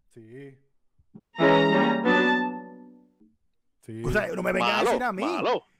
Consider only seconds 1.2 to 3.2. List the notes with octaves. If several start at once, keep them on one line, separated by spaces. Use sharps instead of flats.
E3 G#3 C#4 A#5
G3 A#3 C#4
F#3 B3 D4 A5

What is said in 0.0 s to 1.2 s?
Sí.